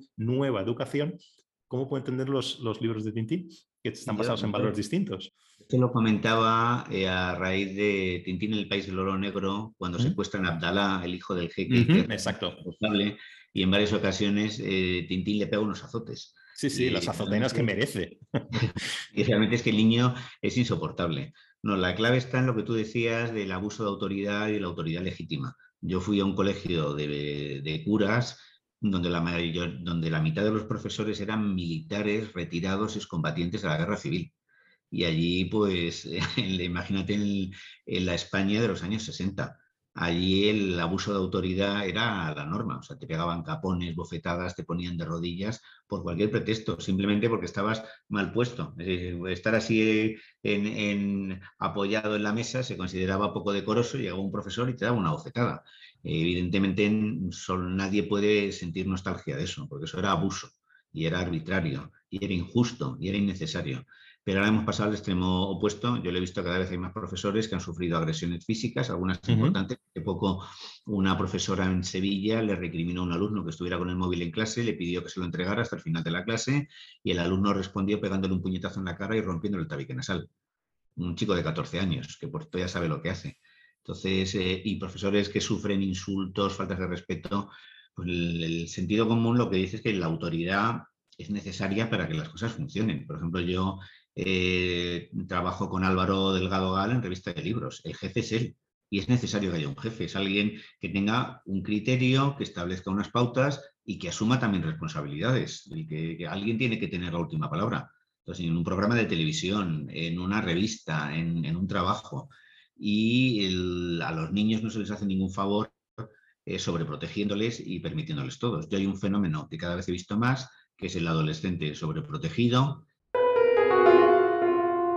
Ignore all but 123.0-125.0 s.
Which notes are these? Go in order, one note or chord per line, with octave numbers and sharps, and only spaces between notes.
B4
A#4
G#4
F#4
F4
F#4
F4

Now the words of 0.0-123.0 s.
nueva educación? ¿Cómo puede entender los, los libros de Tintín, que están basados en valores distintos? Esto lo comentaba eh, a raíz de Tintín en el País del Oro Negro, cuando secuestran a Abdalá, el hijo del jeque. exacto. Y en varias ocasiones eh, Tintín le pega unos azotes. Sí, sí, las azotenas que merece. y realmente es que el niño es insoportable. No, la clave está en lo que tú decías del abuso de autoridad y la autoridad legítima. Yo fui a un colegio de, curas donde la, mayor, donde la mitad de los profesores eran militares retirados excombatientes de la guerra civil. Y allí, pues, imagínate en, en la España de los años 60 allí el abuso de autoridad era la norma, o sea, te pegaban capones, bofetadas, te ponían de rodillas por cualquier pretexto, simplemente porque estabas mal puesto. estar así en, apoyado en la mesa se consideraba poco decoroso, llegaba un profesor y te daba una bofetada. Evidentemente, nadie puede sentir nostalgia de eso, porque eso era abuso y era arbitrario y era injusto y era innecesario. Pero ahora hemos pasado al extremo opuesto. Yo le he visto cada vez hay más profesores que han sufrido agresiones físicas, algunas importantes. Hace poco una profesora en Sevilla le recriminó a un alumno que estuviera con el móvil en clase, le pidió que se lo entregara hasta el final de la clase y el alumno respondió pegándole un puñetazo en la cara y rompiéndole el tabique nasal. Un chico de 14 años, que por esto ya sabe lo que hace. Entonces, eh, y profesores que sufren insultos, faltas de respeto, pues el sentido común lo que dice es que la autoridad es necesaria para que las cosas funcionen. Por ejemplo, yo eh, trabajo con Álvaro Delgado Gal en revista de libros. El jefe es él y es necesario que haya un jefe. Es alguien que tenga un criterio, que establezca unas pautas y que asuma también responsabilidades y que, alguien tiene que tener la última palabra. Entonces, en un programa de televisión, en una revista, en, un trabajo, y a los niños no se les hace ningún favor eh, sobreprotegiéndoles y permitiéndoles todos. Yo hay un fenómeno que cada vez he visto más, que es el adolescente sobreprotegido,